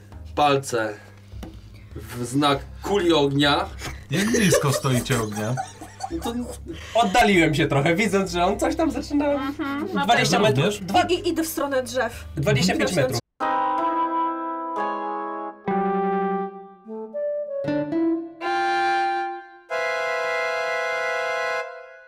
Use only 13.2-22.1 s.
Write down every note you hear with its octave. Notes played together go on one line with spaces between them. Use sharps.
C4 D#4 B4 D#5
E4
G#3 C#5 G#5
F#3 G3 G4
A3
D5
C#5
D3 D4
E4 F4
F4 G5
B4 C5 E5 F5 G#5